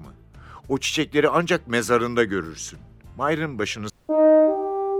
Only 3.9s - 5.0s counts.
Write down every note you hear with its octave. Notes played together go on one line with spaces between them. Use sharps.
D#4
G4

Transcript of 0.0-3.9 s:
mı? O çiçekleri ancak mezarında görürsün. Myron başını